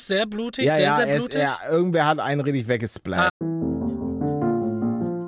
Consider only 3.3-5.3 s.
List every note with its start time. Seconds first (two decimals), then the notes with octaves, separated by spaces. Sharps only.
3.41 E3
3.61 F1
3.81 D#2
4.01 F1
4.21 D3
4.41 A#1 F4
4.61 A2
4.82 A#1
5.01 F3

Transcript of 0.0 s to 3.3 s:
Sehr blutig? Ja, sehr, ja, sehr blutig? ja, irgendwer hat einen richtig weggesplasht.